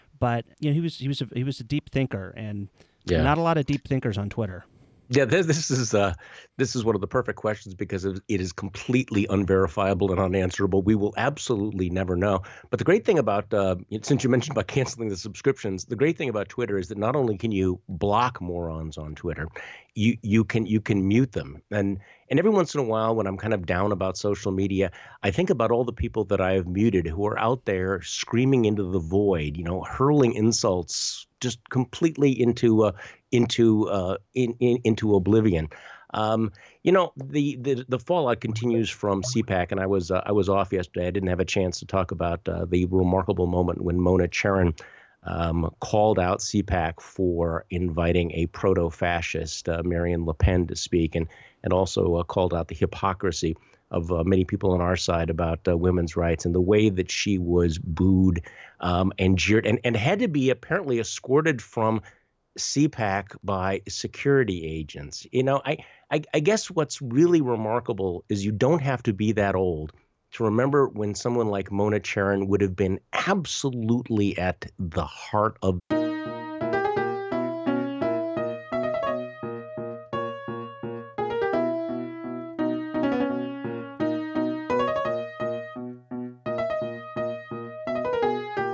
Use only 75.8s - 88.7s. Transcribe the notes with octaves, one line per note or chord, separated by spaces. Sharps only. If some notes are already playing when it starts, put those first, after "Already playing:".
A#2 D#4
A#2
A#2 E4
G4
G#4
A#2 G4
B2 E4
B2 C#4
A#2 E4
A#2 D#5
B2 E5
D#5
E5
C#5
B2 D#5
A#2
A#2
A#2 C#5
A#2
A#2
A#2 G#4
A#4
G4
B2 E4
B2
B2
B2 D#4
B2 D#4
C#4
B3
C#4
B2
A#2
A#2 D#4
B2 D#4
B2 B4
C#5
D#5
C#5
A#2 D#5
A#2 D#5
B2
B2
A#2 D#5
E5
D#5
A#2
A#2 D#5
A#2
B2 E5
D#5
B4
A#4
B2 G#4
A#2 G4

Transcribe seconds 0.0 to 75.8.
But you know, he was he was a, he was a deep thinker, and yeah. not a lot of deep thinkers on Twitter. Yeah, this, this is uh, this is one of the perfect questions because it is completely unverifiable and unanswerable. We will absolutely never know. But the great thing about uh, since you mentioned about canceling the subscriptions, the great thing about Twitter is that not only can you block morons on Twitter, you you can you can mute them. And and every once in a while, when I'm kind of down about social media, I think about all the people that I have muted who are out there screaming into the void, you know, hurling insults just completely into uh, into uh, in, in, into oblivion. Um, you know, the, the the fallout continues from CPAC, and I was uh, I was off yesterday. I didn't have a chance to talk about uh, the remarkable moment when Mona Charen um, called out CPAC for inviting a proto-fascist uh, Marine Le Pen to speak, and and also uh, called out the hypocrisy of uh, many people on our side about uh, women's rights and the way that she was booed um, and jeered and, and had to be apparently escorted from CPAC by security agents. You know, I, I, I guess what's really remarkable is you don't have to be that old to remember when someone like Mona Charen would have been absolutely at the heart of